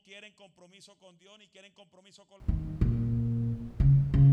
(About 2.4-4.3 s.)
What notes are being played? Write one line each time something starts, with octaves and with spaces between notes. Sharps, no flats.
D#3
A#2
C#3
C#3